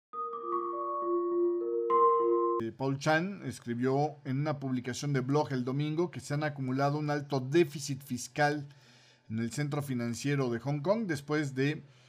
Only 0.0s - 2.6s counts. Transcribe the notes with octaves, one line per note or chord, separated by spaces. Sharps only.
A#4 D#6
D6
F4
C#6
D5
F4
F4
A#4
A#4 C6
F4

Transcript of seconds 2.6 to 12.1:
Paul Chan, escribió en una publicación de blog el domingo que se han acumulado un alto déficit fiscal en el centro financiero de Hong Kong después de